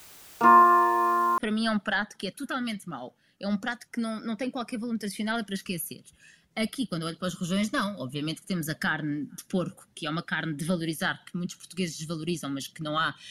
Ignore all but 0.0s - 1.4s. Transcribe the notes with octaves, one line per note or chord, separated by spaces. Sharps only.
A#3 F4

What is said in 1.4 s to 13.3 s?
para mim é um prato que é totalmente mau. É um prato que não, não tem qualquer valor nutricional, é para esquecer. Aqui, quando olho para as regiões, não. Obviamente que temos a carne de porco, que é uma carne de valorizar, que muitos portugueses desvalorizam, mas que não há